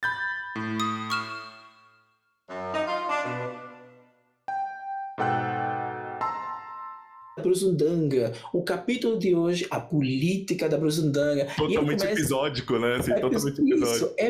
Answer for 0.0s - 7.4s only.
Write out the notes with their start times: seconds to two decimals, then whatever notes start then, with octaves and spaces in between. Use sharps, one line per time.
0.03 B5 G6 A6
0.55 A2
0.80 D#6
1.10 C#6 F6 E7
2.49 F#2
2.73 D#4
2.87 F4
3.09 D4
3.25 B2
4.48 G5
5.18 G#2 B2 A4 F#5 G5 F#6
6.21 A5 A#5 C6 E6